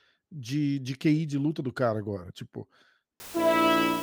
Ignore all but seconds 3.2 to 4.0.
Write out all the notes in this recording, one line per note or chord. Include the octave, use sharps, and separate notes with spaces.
A#1 E4